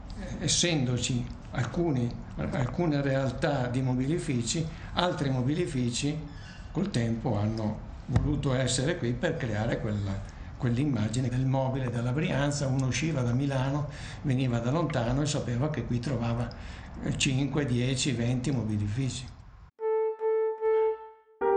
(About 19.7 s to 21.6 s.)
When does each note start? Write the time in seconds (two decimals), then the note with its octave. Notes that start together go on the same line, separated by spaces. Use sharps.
19.80 A4
20.20 A4
20.61 A4
21.41 G4 A#4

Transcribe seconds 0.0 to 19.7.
essendoci alcuni, alcune realtà di mobilifici, altri mobilifici col tempo hanno voluto essere qui per creare quella, quell'immagine del mobile della Brianza, uno usciva da Milano, veniva da lontano e sapeva che qui trovava 5, 10, 20 mobilifici.